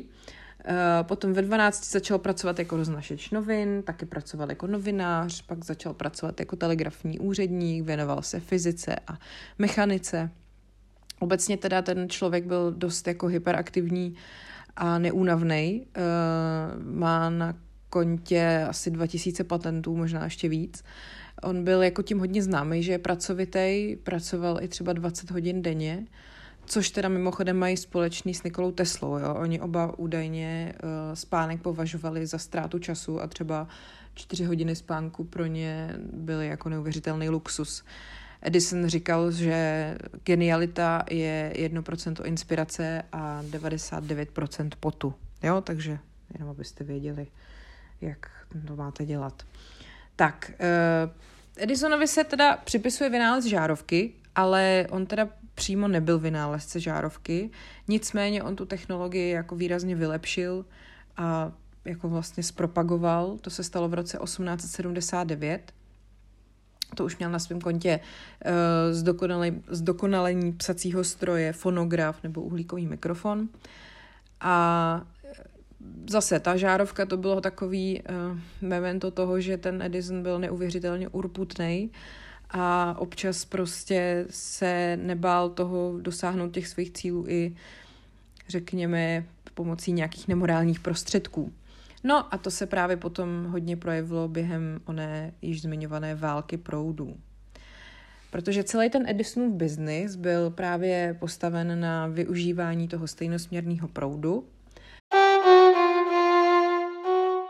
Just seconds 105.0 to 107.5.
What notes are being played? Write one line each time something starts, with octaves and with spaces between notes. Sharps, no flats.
G4
F#4
F4
F4
F#4